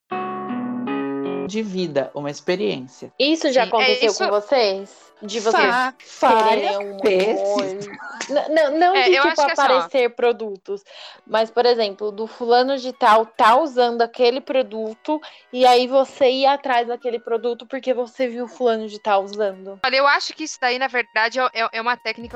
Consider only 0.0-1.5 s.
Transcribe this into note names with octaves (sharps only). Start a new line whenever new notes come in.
C#2 F#4
B2
C#3 G#4
F#3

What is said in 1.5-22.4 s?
de vida, uma experiência. Isso já Sim, aconteceu é, isso... com vocês? De você querer um vezes. Não, não é, de tipo aparecer assim, produtos, mas por exemplo, do fulano de tal tá usando aquele produto e aí você ir atrás daquele produto porque você viu fulano de tal usando. Olha, eu acho que isso daí na verdade é, é, é uma técnica